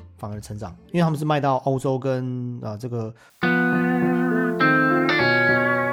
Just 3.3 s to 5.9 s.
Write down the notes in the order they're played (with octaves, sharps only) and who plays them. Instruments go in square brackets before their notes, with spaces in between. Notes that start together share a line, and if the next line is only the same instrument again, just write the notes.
[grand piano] F3 [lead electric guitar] B3
[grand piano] F3
F3
A3
[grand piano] D#3 [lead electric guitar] C4
[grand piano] F4
[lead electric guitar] D4
[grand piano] B2 [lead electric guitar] C#4
[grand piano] B2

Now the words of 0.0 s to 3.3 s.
反而成长，因为他们是卖到欧洲跟啊、呃这个